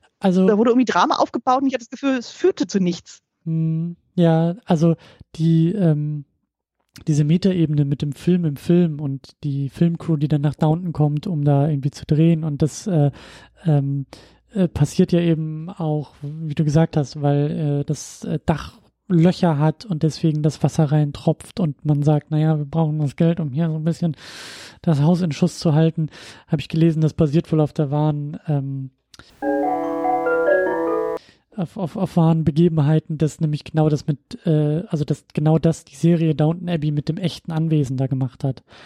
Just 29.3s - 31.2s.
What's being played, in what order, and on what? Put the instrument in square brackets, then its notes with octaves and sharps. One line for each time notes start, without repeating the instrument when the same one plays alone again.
[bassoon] C#3 [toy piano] D4
[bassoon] E3 [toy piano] F#5
[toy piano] C#6
F#5
B4
[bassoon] F#3 [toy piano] D5
[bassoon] E3 [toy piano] E4
[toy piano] A4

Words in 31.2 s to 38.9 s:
auf, auf, auf wahren Begebenheiten, dass nämlich genau das mit, äh, also dass genau das die Serie Downton Abbey mit dem echten Anwesen da gemacht hat.